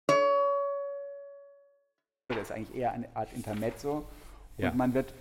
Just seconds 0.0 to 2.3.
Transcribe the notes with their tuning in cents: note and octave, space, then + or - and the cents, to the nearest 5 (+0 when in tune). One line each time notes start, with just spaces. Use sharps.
C#5 +25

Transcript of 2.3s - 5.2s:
der ist eigentlich eher eine Art Intermezzo. Und ja. man wird